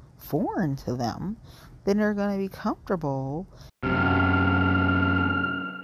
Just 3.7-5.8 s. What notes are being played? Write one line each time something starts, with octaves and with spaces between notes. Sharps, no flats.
F#2 C3 F6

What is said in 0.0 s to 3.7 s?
foreign to them, then they're going to be comfortable